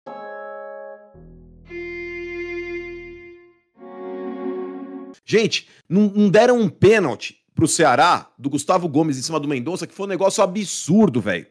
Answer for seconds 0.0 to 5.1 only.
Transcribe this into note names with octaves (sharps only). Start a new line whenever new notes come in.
G#3 C#5 E6
E1
F4
G3 A#3 C4 C#4 F#4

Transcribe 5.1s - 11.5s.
Gente, não, não deram um pênalti pro Ceará, do Gustavo Gomes em cima do Mendonça, que foi um negócio absurdo, velho.